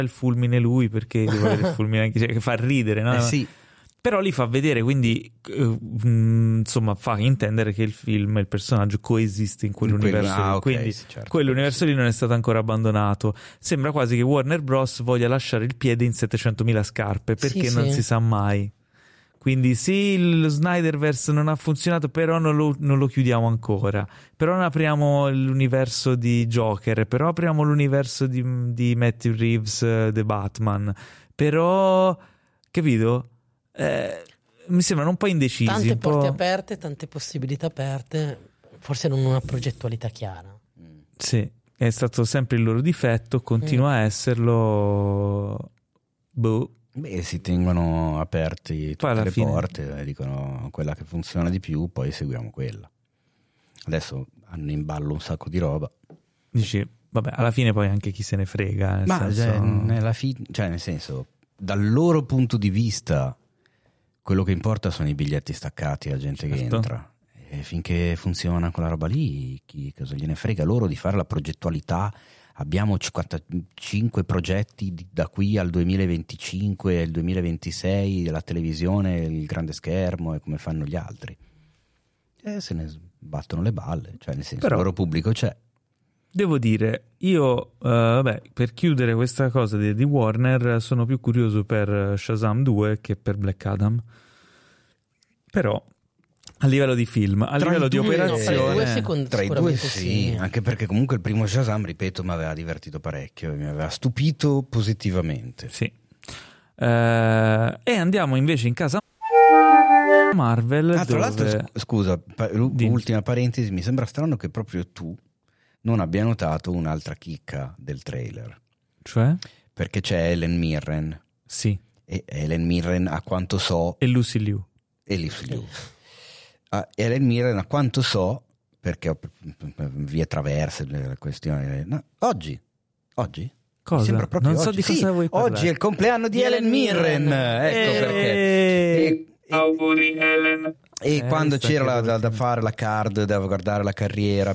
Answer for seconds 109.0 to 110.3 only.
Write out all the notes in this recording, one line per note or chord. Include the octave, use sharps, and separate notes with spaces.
A5
A#4 G5
D#4
D4
D4
G4 D5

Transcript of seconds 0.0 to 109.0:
il fulmine lui perché deve avere il fulmine anche cioè, che fa ridere, no? Eh sì, Però li fa vedere, quindi eh, mh, insomma fa intendere che il film, il personaggio coesiste in quell'universo. Ah, lì. ok, quindi sì, certo. quell'universo lì non è stato ancora abbandonato. Sembra quasi che Warner Bros. voglia lasciare il piede in 700.000 scarpe perché Sì, non sì. si sa mai. Quindi sì, il Snyderverse non ha funzionato, però non lo, non lo chiudiamo ancora. Però non apriamo l'universo di Joker, però apriamo l'universo di, di Matthew Reeves, eh, The Batman. Però, capito? Eh, mi sembrano un po' indecisi. Tante un po'... porte aperte, tante possibilità aperte, forse non una progettualità chiara. Sì, è stato sempre il loro difetto, continua Mm. a esserlo. Boh. beh, si tengono aperti tutte le fine- porte dicono quella che funziona di più, poi seguiamo quella. Adesso hanno in ballo un sacco di roba. Dici, vabbè, alla fine poi anche chi se ne frega. nel Ma senso- cioè, nella fi- cioè, nel senso, dal loro punto di vista, quello che importa sono i biglietti staccati, la gente che Certo. entra. E finché funziona quella roba lì, chi cosa gliene frega loro di fare la progettualità? Abbiamo 55 progetti da qui al 2025 e il 2026, la televisione, il grande schermo e come fanno gli altri. E se ne battono le balle, cioè nel senso Però- il loro pubblico c'è. Devo dire, io, eh, vabbè, per chiudere questa cosa di, di Warner, sono più curioso per eh, Shazam 2 che per Black Adam. Però, a livello di film, a Tra livello di operazione, due secondo- Tra i due sì, sì. anche perché comunque il primo Shazam, ripeto, mi aveva divertito parecchio, mi aveva stupito positivamente. sì. Eh, e andiamo invece in casa